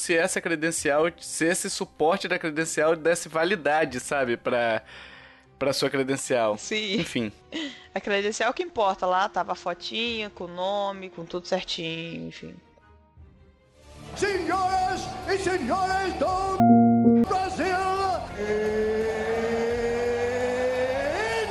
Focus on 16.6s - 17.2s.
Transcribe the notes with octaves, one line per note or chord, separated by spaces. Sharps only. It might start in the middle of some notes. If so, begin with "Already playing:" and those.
Already playing: A#2 F5
A#3
A#3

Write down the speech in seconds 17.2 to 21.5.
Brasil!